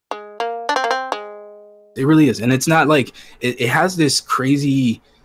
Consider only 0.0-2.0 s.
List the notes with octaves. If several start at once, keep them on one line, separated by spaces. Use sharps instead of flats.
G#3
A#3
D4
C4
A#3
C4
G#3